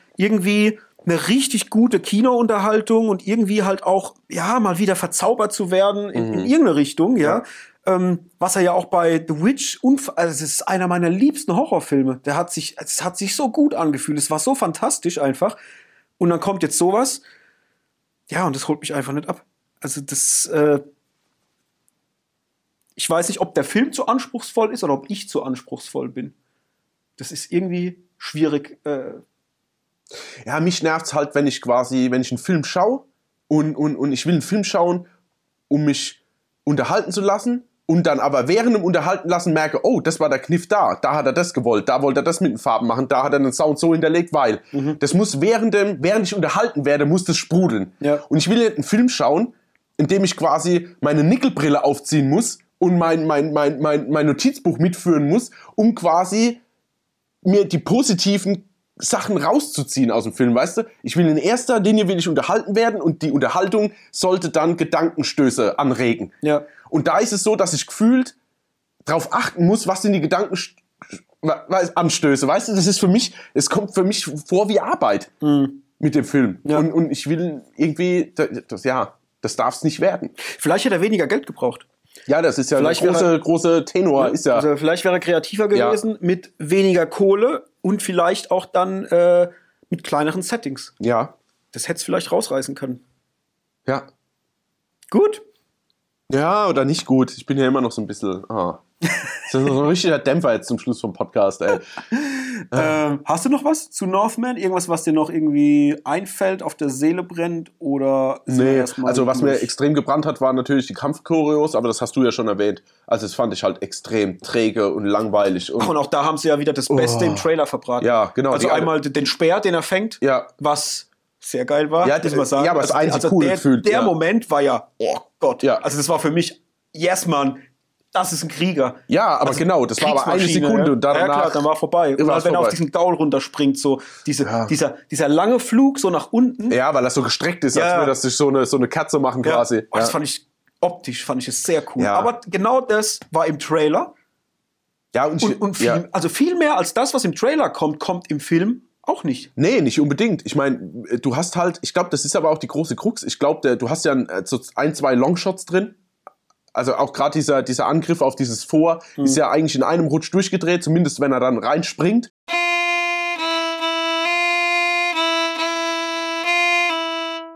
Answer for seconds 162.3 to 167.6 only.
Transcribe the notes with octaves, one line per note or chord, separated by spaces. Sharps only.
F4
E4
E4
F4
E4
E4
F4
E4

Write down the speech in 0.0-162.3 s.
irgendwie eine richtig gute Kinounterhaltung und irgendwie halt auch, ja, mal wieder verzaubert zu werden in, in irgendeine Richtung, ja. Ähm, was er ja auch bei The Witch, unf also es ist einer meiner liebsten Horrorfilme. Der hat sich, es hat sich so gut angefühlt. Es war so fantastisch einfach. Und dann kommt jetzt sowas. Ja, und das holt mich einfach nicht ab. Also das, äh, ich weiß nicht, ob der Film zu anspruchsvoll ist oder ob ich zu anspruchsvoll bin. Das ist irgendwie schwierig. Äh, Ja, mich nervt's halt, wenn ich quasi, wenn ich einen Film schaue und, und, und ich will einen Film schauen, um mich unterhalten zu lassen und dann aber während dem Unterhalten lassen merke, oh, das war der Kniff da, da hat er das gewollt, da wollte er das mit den Farben machen, da hat er den Sound so hinterlegt, weil das muss während dem, während ich unterhalten werde, muss das sprudeln. Ja. Und ich will nicht einen Film schauen, in dem ich quasi meine Nickelbrille aufziehen muss und mein, mein, mein, mein, mein Notizbuch mitführen muss, um quasi mir die positiven Sachen rauszuziehen aus dem Film, weißt du? Ich will in erster Linie will ich unterhalten werden und die Unterhaltung sollte dann Gedankenstöße anregen. Ja. Und da ist es so, dass ich gefühlt darauf achten muss, was sind die Gedankenanstöße, weißt du? Das ist für mich, es kommt für mich vor wie Arbeit mit dem Film. Ja. Und, und ich will irgendwie, das, ja, das darf es nicht werden. vielleicht hätte er weniger Geld gebraucht. Ja, das ist ja Vielleicht der große, wäre- große Tenor, ist ja. Also vielleicht wäre er kreativer Ja. gewesen mit weniger Kohle und vielleicht auch dann äh, mit kleineren Settings. ja, Das hätte es vielleicht rausreißen können. ja. Gut. Ja, oder nicht gut. Ich bin ja immer noch so ein bisschen. Ah. Das ist so ein richtiger Dämpfer jetzt zum Schluss vom Podcast, ey. Ähm, hast du noch was zu Northman? Irgendwas, was dir noch irgendwie einfällt, auf der Seele brennt? Oder Nee, also was mir extrem gebrannt hat, waren natürlich die Kampfchoreos, aber das hast du ja schon erwähnt. Also das fand ich halt extrem träge und langweilig. Und Und auch da haben sie ja wieder das Beste im Trailer verbraten. Ja, genau, Also einmal den Speer, den er fängt, Ja. was sehr geil war. Ja, muss man sagen. ja, aber das einzig also cool der, gefühlt, der ja. Moment war ja, oh Gott. Ja. Also das war für mich, yes, Mann, das ist ein Krieger. Ja, aber genau, das war aber eine Sekunde ja. und danach ja, klar, dann war vorbei. Und halt, wenn er auf diesen Gaul runterspringt, so diese, Ja. dieser, dieser lange Flug so nach unten. Ja, weil das so gestreckt ist, Ja. als würde das sich so eine, so eine Katze machen quasi. Oh, das fand ich optisch, fand ich es sehr cool. Aber genau das war im Trailer. ja, und, Und, und viel, also viel mehr als das, was im Trailer kommt, kommt im Film auch nicht. Nee, nicht unbedingt. Ich meine, du hast halt, ich glaube, das ist aber auch die große Krux. Ich glaube, du hast ja ein, äh, so ein, zwei Longshots drin. Also auch gerade dieser, dieser Angriff auf dieses Vor Hm. ist ja eigentlich in einem Rutsch durchgedreht, zumindest wenn er dann reinspringt.